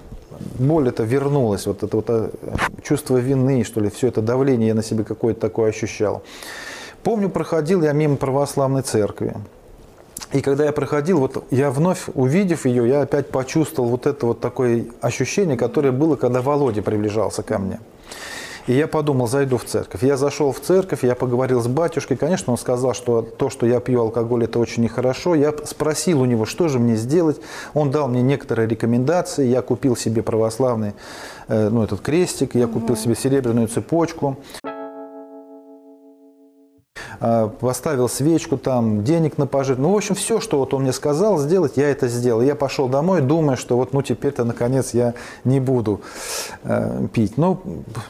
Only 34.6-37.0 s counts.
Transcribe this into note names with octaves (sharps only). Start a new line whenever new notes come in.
C#4 A4 E5 G#5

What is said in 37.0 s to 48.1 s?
э, поставил свечку там, денег на пожертв. Ну, в общем, все, что вот он мне сказал сделать, я это сделал. Я пошел домой, думая, что вот, ну, теперь-то, наконец, я не буду э, пить. Но